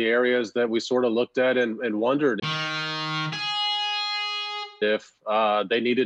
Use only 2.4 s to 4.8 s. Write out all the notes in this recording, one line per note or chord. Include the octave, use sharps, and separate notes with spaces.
D#3
G#4